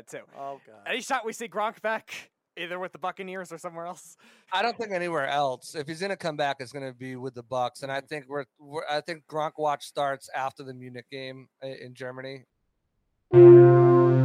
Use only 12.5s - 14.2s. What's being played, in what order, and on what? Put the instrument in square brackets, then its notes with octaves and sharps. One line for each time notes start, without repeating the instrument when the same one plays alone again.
[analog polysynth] C3 [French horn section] F4